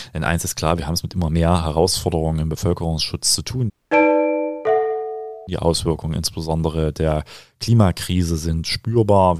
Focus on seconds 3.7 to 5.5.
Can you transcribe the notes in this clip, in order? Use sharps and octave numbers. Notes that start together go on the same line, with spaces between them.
D#4 B4 D5 A5 D7
A4 E5 F#5